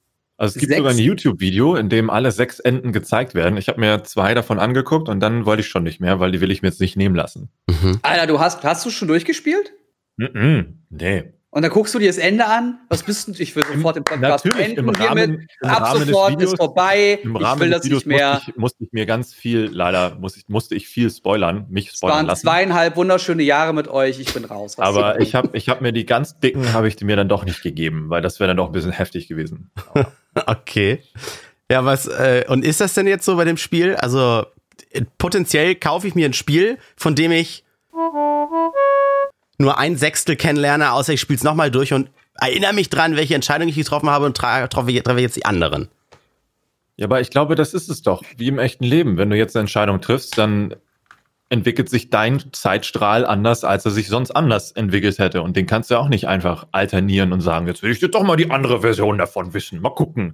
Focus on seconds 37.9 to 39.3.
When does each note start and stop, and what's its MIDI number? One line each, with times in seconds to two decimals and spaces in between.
37.96 38.07 64
38.13 38.43 62
38.51 38.66 64
38.76 39.23 73